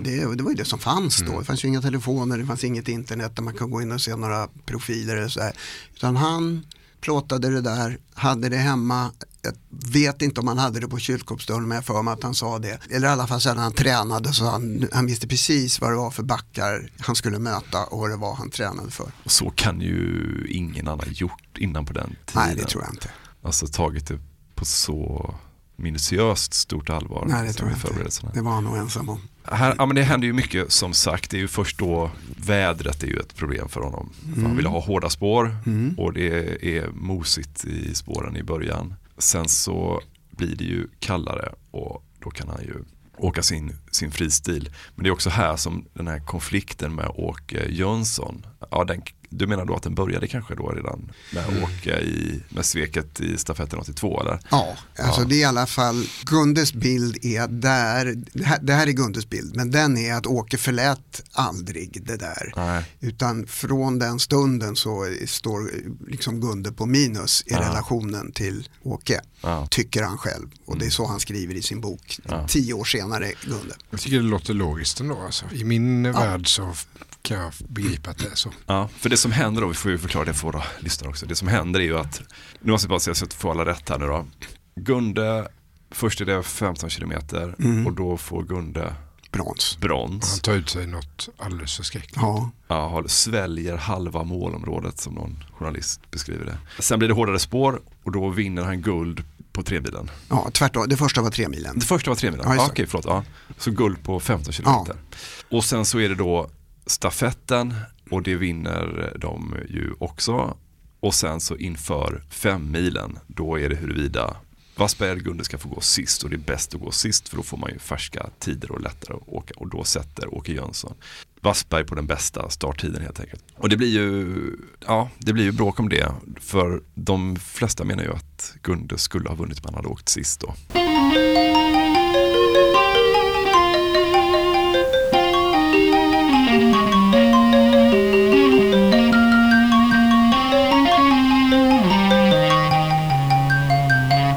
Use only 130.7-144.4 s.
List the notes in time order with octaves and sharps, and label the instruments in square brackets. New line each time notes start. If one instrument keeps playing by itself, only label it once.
[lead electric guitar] F4 [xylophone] F5
[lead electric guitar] D#4
[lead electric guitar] C#4 [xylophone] A#5
[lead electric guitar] D#4
[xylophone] C5
F5
A#5
G5
[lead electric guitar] F4 [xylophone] G5
[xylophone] C#5
A#4
C#5
[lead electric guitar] G4 [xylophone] C6
[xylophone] A#4
G#5
G#5
[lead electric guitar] G4
[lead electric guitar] F4 [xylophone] C6
[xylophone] D#5
D#5
G5
D#5
G5
C5
C5
[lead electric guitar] F4 [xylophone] G5
[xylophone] C#6
[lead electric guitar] D#4 [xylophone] G5
[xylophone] G4
G5
G5
[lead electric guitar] C#4
[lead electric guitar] C4 [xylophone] G#5
[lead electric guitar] A#3
[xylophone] G4
[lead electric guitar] A#3
[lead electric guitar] G#3 [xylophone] C#6
[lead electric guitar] G#3
[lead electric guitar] G3 [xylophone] C#6
[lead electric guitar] A#3 [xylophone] C#5
[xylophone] C6
C#5
C#5
[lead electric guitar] G#3 [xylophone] G4
[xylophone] G4
[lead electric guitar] C#4 [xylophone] G4
[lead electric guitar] C4
[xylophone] G4
[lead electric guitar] G#3
[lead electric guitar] G3 [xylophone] C5
[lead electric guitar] A#3 [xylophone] D#5
[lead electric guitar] A#3 [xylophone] F6
[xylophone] F6
G6
C#6
[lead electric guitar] A#3 [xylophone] G6
[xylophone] C#6
[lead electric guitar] C4 [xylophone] C#6
[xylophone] C#5
[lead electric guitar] C#4 [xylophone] A#5
[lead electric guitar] F4
[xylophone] C#6
[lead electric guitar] C#4
[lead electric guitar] C4 [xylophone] G#5
[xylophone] G#5
C5
G#5
[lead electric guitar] F3
[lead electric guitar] G3 [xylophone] A#5
[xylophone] C5
[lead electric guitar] D#3 [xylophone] C5
[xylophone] C#6
[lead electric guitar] D#3 [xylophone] G5
[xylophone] G5
[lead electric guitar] C#3 [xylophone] G5
[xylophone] G5
G6
F5
[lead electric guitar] C3 [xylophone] G6
[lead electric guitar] C#3 [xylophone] F5